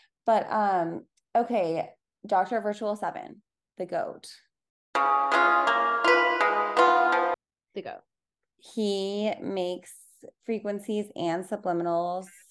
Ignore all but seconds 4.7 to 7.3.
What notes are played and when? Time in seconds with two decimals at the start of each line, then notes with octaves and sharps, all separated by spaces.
4.95 C#3
5.32 G#3 C#4 F4
5.67 A#3
6.04 F4 B4
6.41 G#3
6.77 B3 F4
7.12 F3